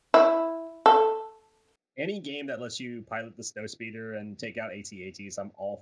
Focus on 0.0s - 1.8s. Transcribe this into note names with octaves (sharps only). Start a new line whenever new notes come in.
E4
A4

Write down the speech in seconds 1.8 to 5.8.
any game that lets you pilot the snow speeder and take out ATATs, I'm all